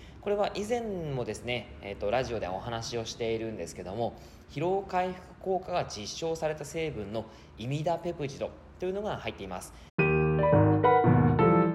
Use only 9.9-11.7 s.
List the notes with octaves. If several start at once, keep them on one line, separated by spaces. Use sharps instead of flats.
D#2 G4 D#7
D5 B5
G#1 G#2 D#3
A#4 B4 F#5 B5
D#2 G#2 B2
E3 F3 G3 A4